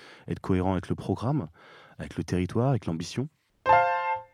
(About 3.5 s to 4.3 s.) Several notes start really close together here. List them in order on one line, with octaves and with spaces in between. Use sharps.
C5 A5 F5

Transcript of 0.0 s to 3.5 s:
être cohérent avec le programme, avec le territoire, avec l'ambition.